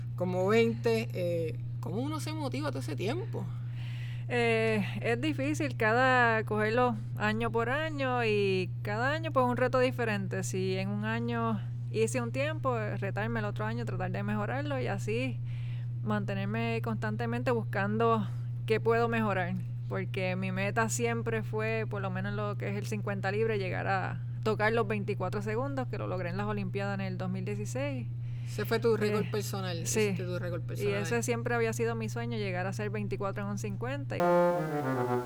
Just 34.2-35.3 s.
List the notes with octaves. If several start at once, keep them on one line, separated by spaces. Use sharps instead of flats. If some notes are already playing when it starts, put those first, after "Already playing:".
Already playing: F3
D#3
D3
C3
B2
B2